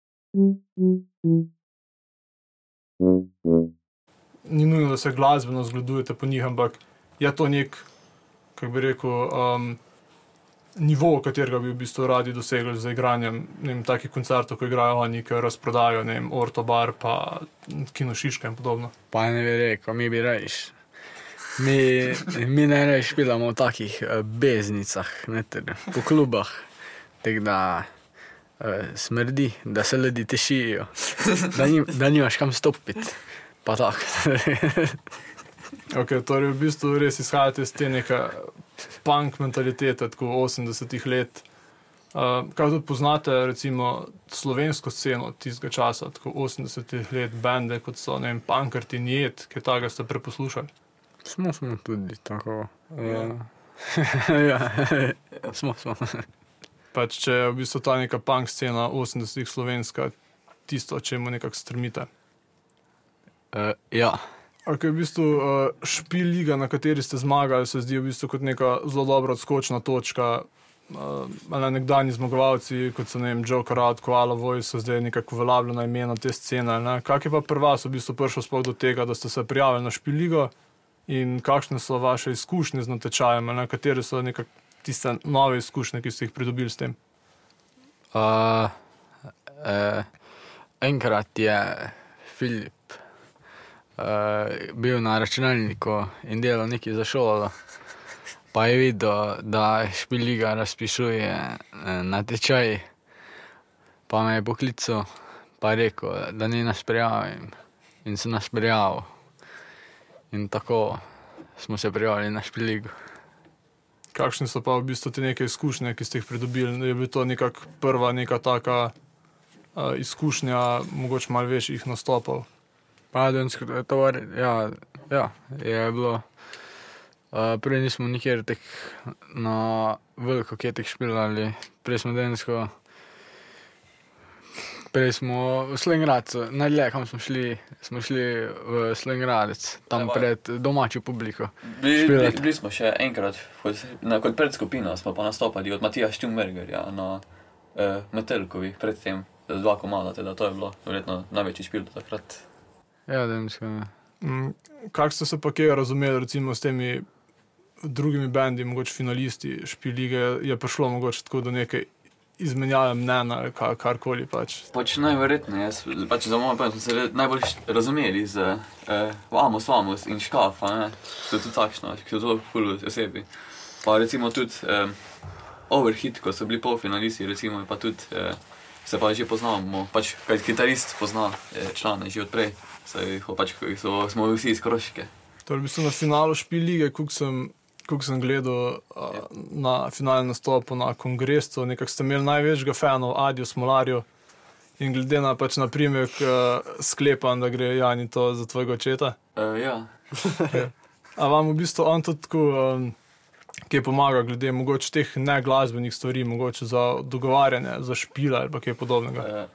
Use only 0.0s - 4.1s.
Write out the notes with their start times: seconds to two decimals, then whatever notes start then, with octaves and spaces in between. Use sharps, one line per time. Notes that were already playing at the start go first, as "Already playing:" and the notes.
0.35 G3
0.79 F#3
1.24 E3
3.01 F#2
3.45 E2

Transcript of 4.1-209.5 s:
ni nujno, da se glasbeno zgledujete po njih, ampak je to nek, kako bi rekel, um, nivo, katerega bi v bistvu radi dosegli z igranjem, vem, takih koncertov, ko igrajo oni, ki razprodajo, ne vem, Orto Bar, pa Kino Šiška in podobno. Pa ne bi rekel, mi bi rejš. Mi, mi ne rejš špilamo v takih uh, beznicah, ne, ter, po klubah, tako da uh, smrdi, da se ljudi tešijo, da, ni, da nimaš kam stopiti. Pa tako. Okay, torej, v bistvu res izhajate iz te neke punk mentalitete, tako 80-ih let. Uh, kaj tudi poznate, recimo, slovensko sceno tistega časa, tako 80-ih let, bende kot so, ne vem, Pankrti in Jed, ki tega ste preposlušali. Smo, smo tudi tako. Uh, ja, smo, smo. Pač, če je v bistvu ta neka punk scena 80-ih slovenska, tisto, če mu nekako strmite. Uh, ja, Okay, v bistvu, uh, špil liga, na kateri ste zmagali, se zdi v bistvu kot neka zelo dobra odskočna točka. Uh, nekdani zmagovalci, kot so vem, Joe Karat, Koala Voice, so zdaj nekako uveljavljena imena te scene. Ne? Kak je pa pri vas v bistvu prišel sploh do tega, da ste se prijavili na špil ligo in kakšne so vaše izkušnje z natečajem, ne? katere so nekak tiste nove izkušnje, ki ste jih pridobili s tem? uh, uh, enkrat je Filip uh, bil na računalniku in delal nekaj za šolo. Pa je videl, da špiliga razpišuje eh, natečaj, pa me je poklical, pa je rekel, da ni nas prijavil. In se nas prijavil. In tako smo se prijavili na špiligo. Kakšne so pa v bistvu te neke izkušnje, ki ste jih pridobili? Je bila to nekako prva neka taka uh, izkušnja, mogoče malo večjih nastopov? Padensko tovar, ja, ja, je bilo. Uh, prej nismo nikjer tek na veliko ketih špilali, prej smo densko. Prej smo v Slengradcu, najdlje kam smo šli, smo šli v Slengradec, tam Evo. pred domačo publiko. Bili, bili, bili smo še enkrat, kot, na, kot predskupina smo pa nastopali od Matija Štumbergerja na uh, Metelkovi, predtem eh, dva komada, teda to je bilo verjetno največji špil do takrat. Ja, densko. Mm, Kako ste se pa kje razumeli, recimo s temi drugimi bendi, mogoče finalisti špilige, je prišlo mogoče tako do neke izmenjave mnenja ali ka- karkoli pač. Pač najverjetneje, jaz, pač za moj pojem smo se najbolj razumeli z uh, Vamos, Vamos in Škafa, ne, so tudi takšno, ki so zelo kul osebi. Pa recimo tudi um, Overhit, ko so bili polfinalisti, recimo, pa tudi uh, se pa že poznamo, pač kaj kitarist pozna člane že odprej, saj pač so, smo vsi iz Kroške. Torej, v bistvu na finalu špilige, koliko sem, koliko sem gledal uh, na finalnem nastopu na kongresu, nekako ste imeli največjega fanov, Adijo Smolarjo. In glede na pač na primer, uh, sklepam, da gre Jani to za tvojega očeta. Uh, ja, A vam v bistvu on tudi tako, um, ki pomaga, glede mogoče teh neglasbenih stvari, mogoče za dogovarjanje, za špila ali pa kaj podobnega.